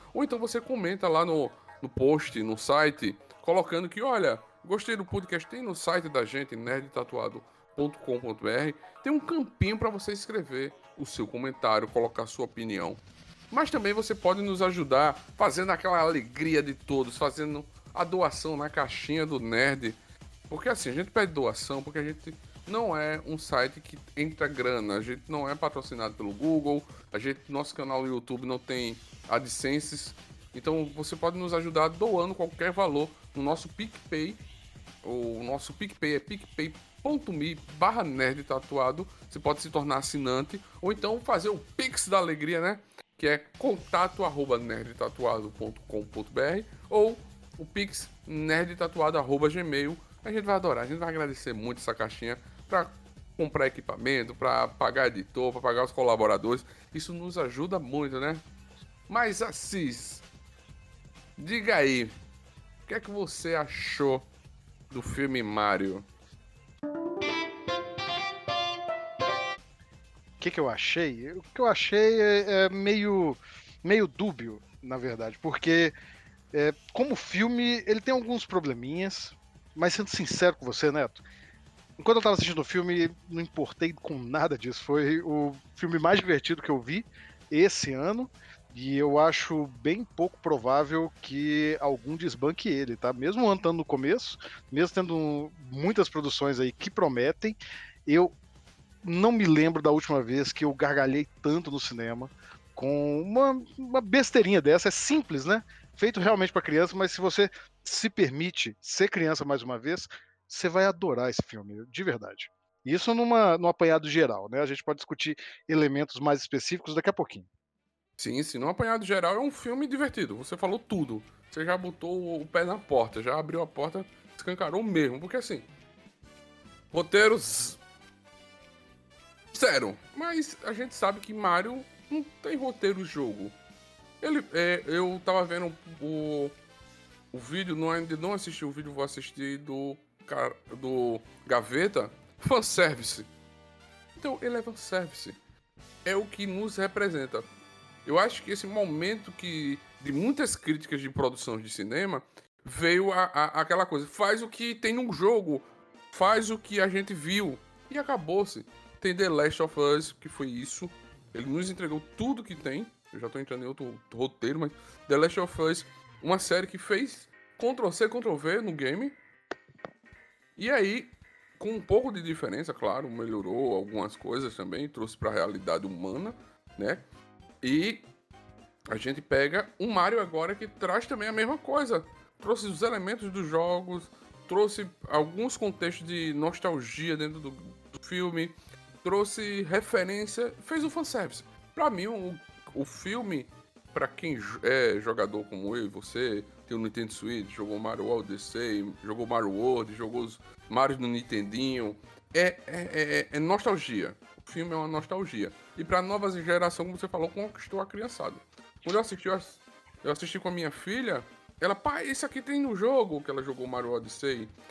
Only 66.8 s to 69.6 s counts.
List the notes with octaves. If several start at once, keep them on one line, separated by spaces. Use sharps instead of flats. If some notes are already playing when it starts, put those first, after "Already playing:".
D4
E4
F4
D4 G4
E4 A4
F4 C5
G4
F4
G4
F4 D5
E5
F4 C5
G4 D5